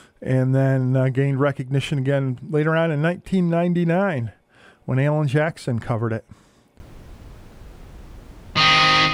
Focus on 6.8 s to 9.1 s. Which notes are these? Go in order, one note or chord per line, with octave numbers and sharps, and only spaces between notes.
D#3 C4 D#6